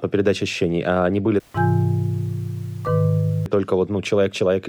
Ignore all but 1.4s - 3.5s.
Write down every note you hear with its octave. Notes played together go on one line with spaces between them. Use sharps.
G#2 C3 E3 F4 G#5 G6
G#2 D#3 B4 D6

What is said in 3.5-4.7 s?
только вот, ну, человек-человек